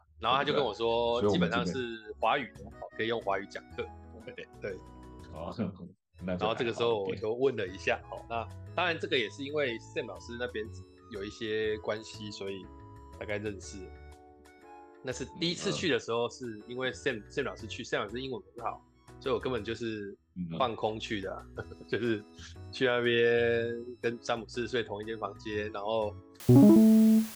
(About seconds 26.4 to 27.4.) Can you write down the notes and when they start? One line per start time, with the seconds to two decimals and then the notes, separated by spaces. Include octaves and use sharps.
26.49 B2
26.56 C#4
26.62 G#3
26.69 E4
26.76 A3